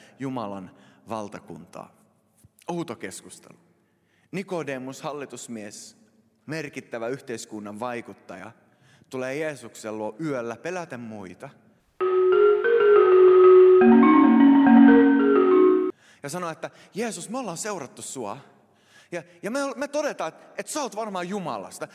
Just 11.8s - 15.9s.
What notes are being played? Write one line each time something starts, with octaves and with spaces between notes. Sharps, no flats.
F#4
G#4
A#4
G#4
F#4
F#4
F#4
F#4
F#4
A#3
C#4
D#4
C#4
A#3
C#4
C#4
A#3
C#4
A#4
G#4
F#4
D#4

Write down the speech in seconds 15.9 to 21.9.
ja sanoo, että Jeesus, me ollaan seurattu sua. Ja, ja me, me todetaan, että, että sä oot varmaan Jumalasta.